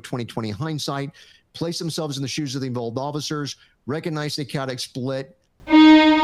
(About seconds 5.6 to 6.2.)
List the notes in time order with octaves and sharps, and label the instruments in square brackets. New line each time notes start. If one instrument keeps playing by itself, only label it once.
[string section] D#4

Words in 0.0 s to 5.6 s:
2020 hindsight, place themselves in the shoes of the involved officers, recognize the chaotic split,